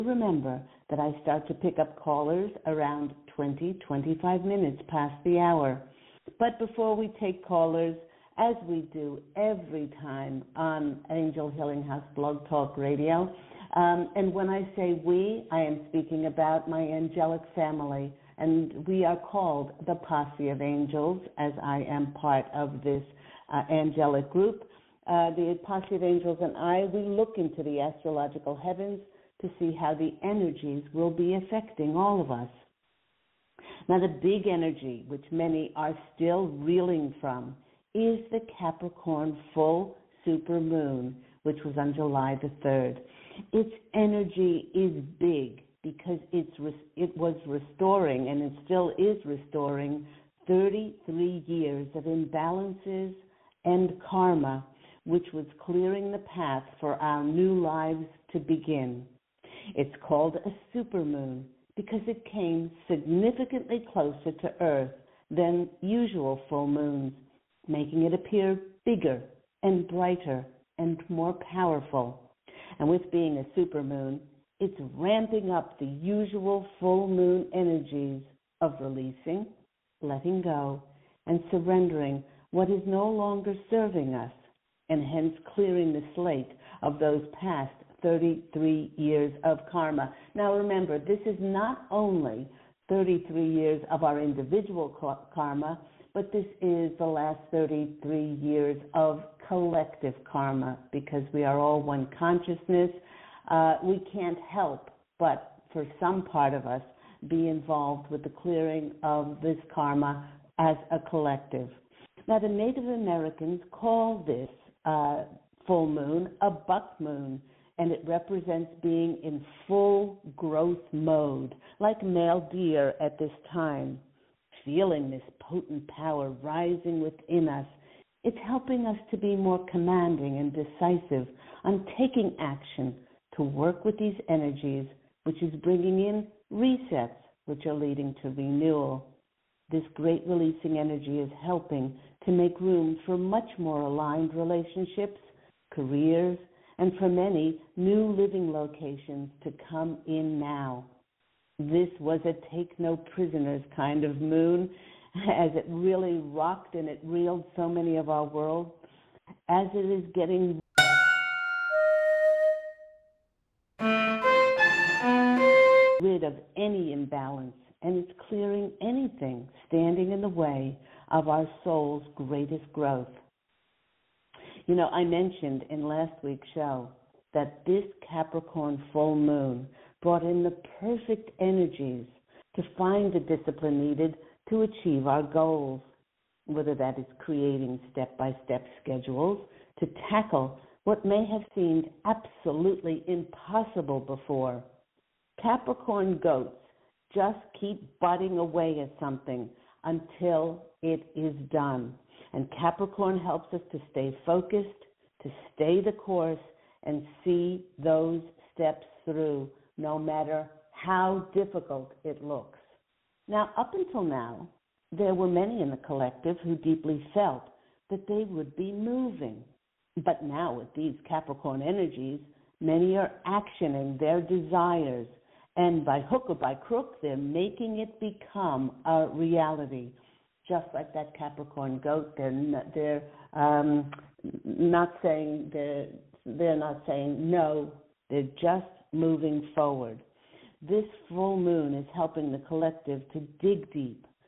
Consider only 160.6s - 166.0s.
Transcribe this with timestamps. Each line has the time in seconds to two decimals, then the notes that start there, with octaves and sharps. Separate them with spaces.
160.78 F#5 F6
161.71 D#5
163.81 A3
164.23 C5
164.59 A5
165.03 B3
165.39 C5